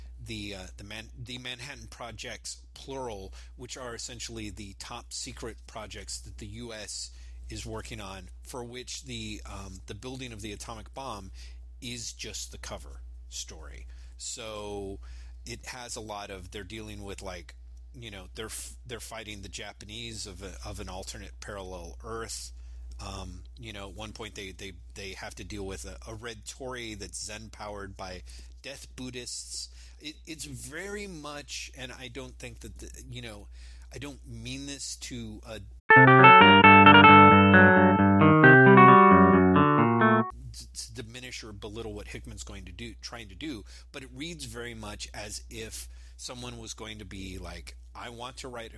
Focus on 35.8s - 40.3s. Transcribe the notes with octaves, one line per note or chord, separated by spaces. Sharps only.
A4
C3
G4
F#3 A4
G2 A#4
G2 A4
D3 A4
A#4
G2 A4
G2
F#3
G2
G2
D#3
C3 G4
G3
F#4
G3
F#2
F#2
D3
A#2
A3